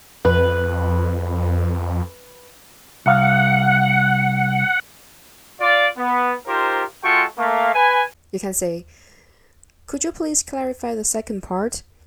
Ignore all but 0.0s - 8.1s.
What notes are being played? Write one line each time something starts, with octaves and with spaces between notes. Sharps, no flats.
F2 B4
C2 F5 F#5
F4 D5
B3
D#4 F4 G4 A#4 C5
G#3 F4 F#4 A4 G5 C#6
A3 A#3 F5
B4 G#5